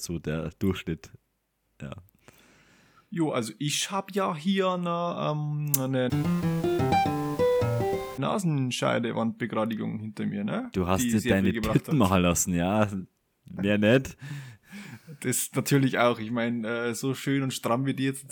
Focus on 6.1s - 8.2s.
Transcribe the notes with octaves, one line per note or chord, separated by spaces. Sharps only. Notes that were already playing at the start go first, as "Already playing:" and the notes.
D3
F3
E3
F4
C3
G5
D3
B4
A#2
G4
C5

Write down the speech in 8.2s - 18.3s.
Nasenscheidewandbegradigung hinter mir, ne? Du hast Die dir deine hat. machen lassen, ja. Mehr nicht. Das natürlich auch. Ich meine, äh, so schön und stramm wie die jetzt